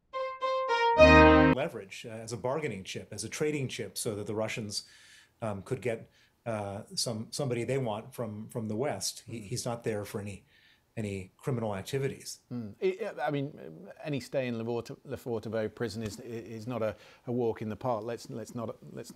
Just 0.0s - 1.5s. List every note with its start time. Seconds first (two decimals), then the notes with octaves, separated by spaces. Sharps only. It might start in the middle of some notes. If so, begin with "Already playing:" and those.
0.14 C5
0.42 C5
0.70 A#4
0.98 D#2 D#3 C4 D#4 D#5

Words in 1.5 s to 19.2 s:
leverage uh, as a bargaining chip, as a trading chip, so that the Russians um, could get uh, some somebody they want from from the West. He, hmm. he's not there for any any criminal activities. Mm. I mean, any stay in Lefortovo prison is is not a, a, walk in the park. Let's let's not let's